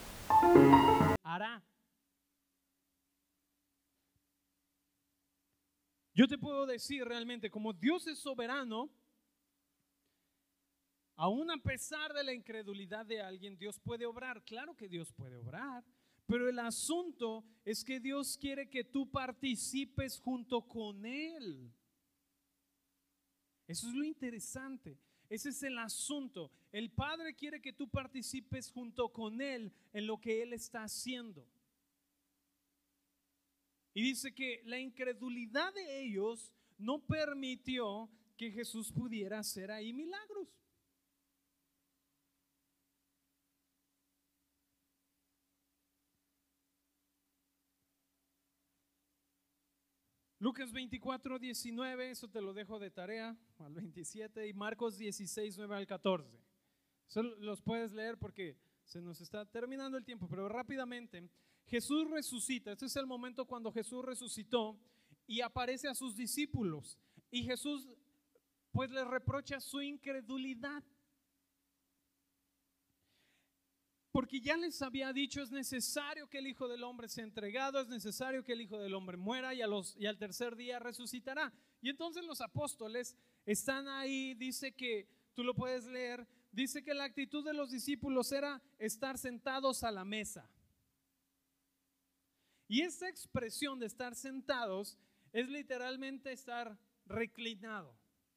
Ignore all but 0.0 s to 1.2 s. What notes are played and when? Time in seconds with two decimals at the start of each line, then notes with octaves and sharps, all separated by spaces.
0.30 A5
0.43 F4
0.55 C#3
0.73 A#5
0.88 A4
1.00 F#2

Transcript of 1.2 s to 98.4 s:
hará. Yo te puedo decir realmente, como Dios es soberano, aún a pesar de la incredulidad de alguien, Dios puede obrar. Claro que Dios puede obrar, pero el asunto es que Dios quiere que tú participes junto con Él. Eso es lo interesante. Ese es el asunto. El Padre quiere que tú participes junto con Él en lo que Él está haciendo. Y dice que la incredulidad de ellos no permitió que Jesús pudiera hacer ahí milagros. Lucas 24, 19, eso te lo dejo de tarea, al 27, y Marcos 16, 9 al 14. Eso los puedes leer porque se nos está terminando el tiempo, pero rápidamente, Jesús resucita, este es el momento cuando Jesús resucitó y aparece a sus discípulos, y Jesús pues les reprocha su incredulidad. Porque ya les había dicho, es necesario que el Hijo del Hombre sea entregado, es necesario que el Hijo del Hombre muera y, al tercer día resucitará. Y entonces los apóstoles están ahí, dice que, tú lo puedes leer, dice que la actitud de los discípulos era estar sentados a la mesa. Y esa expresión de estar sentados es literalmente estar reclinado,